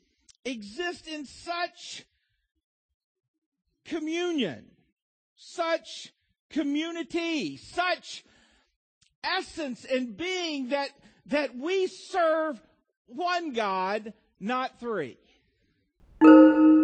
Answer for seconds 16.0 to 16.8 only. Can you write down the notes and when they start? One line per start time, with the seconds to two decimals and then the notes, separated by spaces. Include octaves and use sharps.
16.21 D#4
16.24 A#4
16.27 C5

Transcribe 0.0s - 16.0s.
exist in such communion, such community, such essence and being that, that we serve one God, not three.